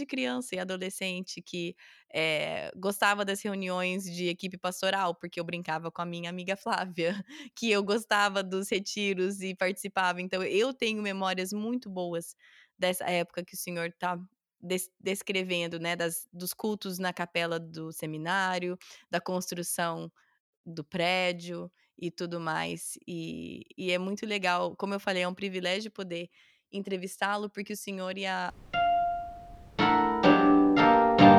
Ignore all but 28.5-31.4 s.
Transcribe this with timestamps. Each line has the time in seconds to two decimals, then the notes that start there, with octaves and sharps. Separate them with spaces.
28.73 F5
29.79 A3 E4 A#4 F#5 B5
30.23 F#3 G#3 B3 D4 G4
30.76 A#3 G4 A4 D#5 F5
31.18 G2 D3 A#3 D#4 G4 A5